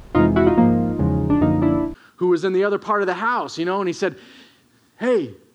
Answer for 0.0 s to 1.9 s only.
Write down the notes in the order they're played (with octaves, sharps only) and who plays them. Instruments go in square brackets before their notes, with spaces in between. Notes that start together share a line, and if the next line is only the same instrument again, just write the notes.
[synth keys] F2 C3 E3 G#3 D#4 F4
E4 F#4
D#4 F4
G#2 F3 A#3
E2 C#3 F3 G#3
D4
F#2 D3 F3 A#3 D#4
D4 E4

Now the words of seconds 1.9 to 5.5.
who was in the other part of the house, you know, and he said, Hey,